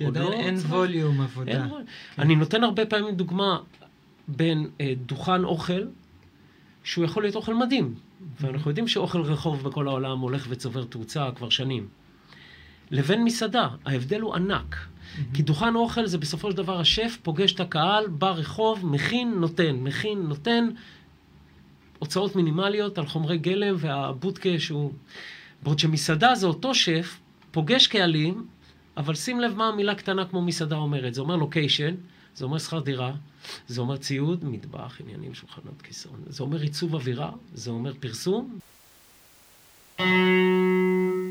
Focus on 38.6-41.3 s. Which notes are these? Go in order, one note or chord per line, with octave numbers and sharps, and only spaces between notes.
F#3